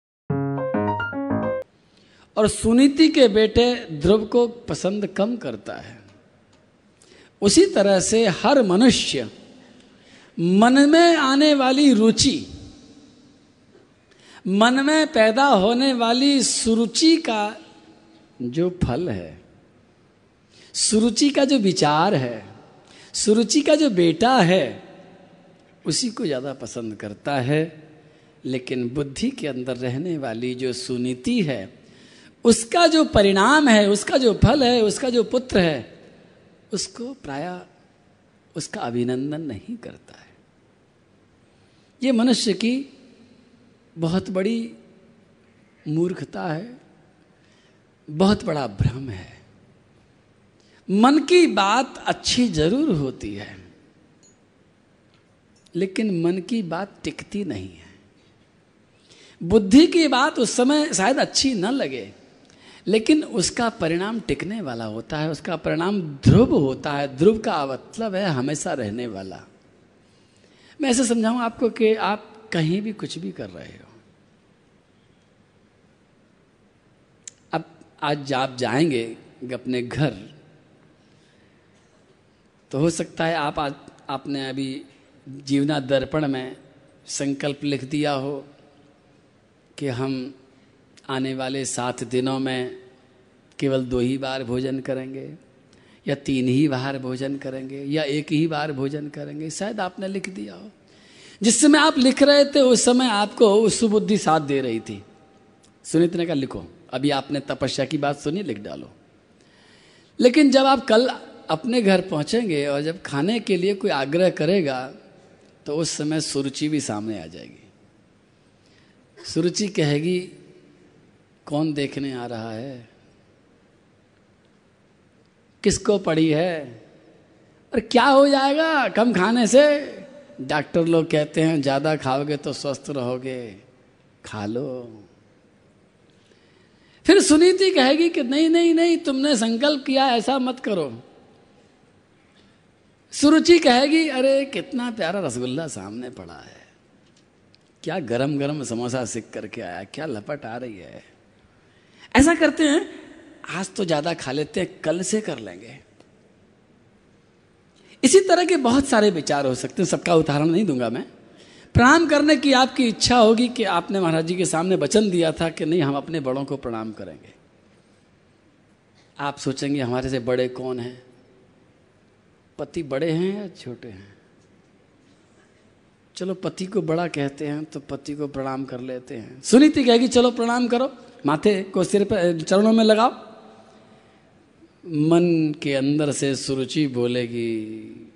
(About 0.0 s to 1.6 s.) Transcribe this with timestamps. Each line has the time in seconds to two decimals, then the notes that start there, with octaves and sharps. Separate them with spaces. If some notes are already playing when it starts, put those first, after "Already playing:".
0.30 C#3
0.58 C5
0.74 G#2
0.87 A#5
1.00 F6
1.13 C#4
1.30 A1
1.43 C5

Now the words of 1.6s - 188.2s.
और सुनीति के बेटे ध्रुव को पसंद कम करता है। उसी तरह से हर मनुष्य मन में आने वाली रुचि, मन में पैदा होने वाली सुरुचि का जो फल है, सुरुचि का जो विचार है, सुरुचि का जो बेटा है, उसी को ज़्यादा पसंद करता है। लेकिन बुद्धि के अंदर रहने वाली जो सुनीति है उसका जो परिणाम है, उसका जो फल है, उसका जो पुत्र है, उसको प्राय उसका अभिनंदन नहीं करता है। ये मनुष्य की बहुत बड़ी मूर्खता है, बहुत बड़ा भ्रम है। मन की बात अच्छी ज़रूर होती है, लेकिन मन की बात टिकती नहीं है। बुद्धि की बात उस समय शायद अच्छी न लगे लेकिन उसका परिणाम टिकने वाला होता है, उसका परिणाम ध्रुव होता है। ध्रुव का मतलब है हमेशा रहने वाला। मैं ऐसे समझाऊं आपको कि आप कहीं भी कुछ भी कर रहे हो। अब आज आप जाएँगे अपने घर तो हो सकता है आप आज, आपने अभी जीवना दर्पण में संकल्प लिख दिया हो कि हम आने वाले सात दिनों में केवल दो ही बार भोजन करेंगे, या तीन ही बार भोजन करेंगे, या एक ही बार भोजन करेंगे, शायद आपने लिख दिया हो। जिस समय आप लिख रहे थे, उस समय आपको सुबुद्धि साथ दे रही थी। सुनित ने कहा, लिखो, अभी आपने तपस्या की बात सुनी, लिख डालो। लेकिन जब आप कल अपने घर पहुँचेंगे और जब खाने के लिए कोई आग्रह करेगा तो उस समय सुरुचि भी सामने आ जाएगी। सुरुचि कहेगी कौन देखने आ रहा है? किसको पड़ी है? और क्या हो जाएगा कम खाने से? डॉक्टर लोग कहते हैं, ज़्यादा खाओगे तो स्वस्थ रहोगे। खा लो। फिर सुनीति कहेगी कि नहीं नहीं नहीं, तुमने संकल्प किया, ऐसा मत करो। सुरुचि कहेगी, अरे, कितना प्यारा रसगुल्ला सामने पड़ा है। क्या गरम गरम समोसा सिक करके आया, क्या लपट आ रही है? ऐसा करते हैं, आज तो ज़्यादा खा लेते हैं, कल से कर लेंगे। इसी तरह के बहुत सारे विचार हो सकते हैं, सबका उदाहरण नहीं दूँगा मैं। प्रणाम करने की आपकी इच्छा होगी कि आपने महाराज जी के सामने वचन दिया था कि नहीं, हम अपने बड़ों को प्रणाम करेंगे। आप सोचेंगे, हमारे से बड़े कौन हैं? पति बड़े हैं या छोटे हैं? चलो, पति को बड़ा कहते हैं तो पति को प्रणाम कर लेते हैं। सुनीति कहेगी, चलो, प्रणाम करो। माथे को सिर पर चरणों में लगाओ। मन के अंदर से सुरुचि बोलेगी,